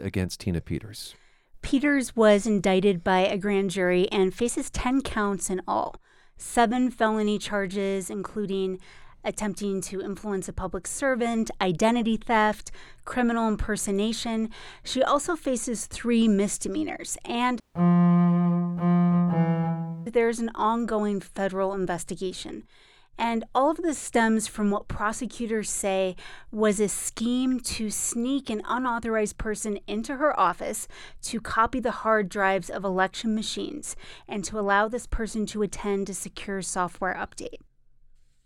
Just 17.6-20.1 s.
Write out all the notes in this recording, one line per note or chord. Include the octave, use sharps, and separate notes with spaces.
F3
F3
E3